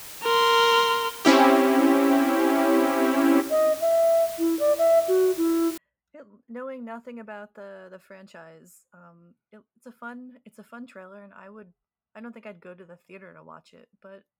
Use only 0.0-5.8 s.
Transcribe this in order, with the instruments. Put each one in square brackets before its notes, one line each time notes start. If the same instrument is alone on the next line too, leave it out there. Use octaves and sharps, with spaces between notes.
[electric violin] A#4 C6
[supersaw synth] C4 C#4 E4 G4
[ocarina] D#5
E5
E4
D5
E5
F#4
E4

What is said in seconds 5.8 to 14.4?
It, knowing nothing about the the franchise, um, it, it's a fun it's a fun trailer, and I would I don't think I'd go to the theater to watch it, but